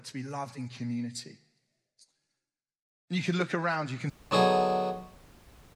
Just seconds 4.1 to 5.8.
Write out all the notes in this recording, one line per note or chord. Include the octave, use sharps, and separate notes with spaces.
D3 F#3 B3 D#4 G#4